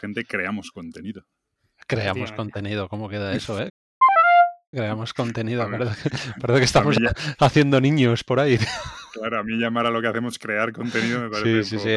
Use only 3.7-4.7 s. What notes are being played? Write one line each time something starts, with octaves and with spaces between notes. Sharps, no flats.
C6
G5
E5
F5